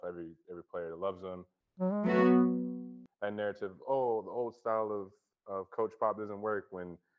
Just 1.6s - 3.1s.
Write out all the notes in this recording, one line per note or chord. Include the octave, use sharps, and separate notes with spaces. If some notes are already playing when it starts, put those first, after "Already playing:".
F#3
G#3
F#3 A3 B3 F#4
B3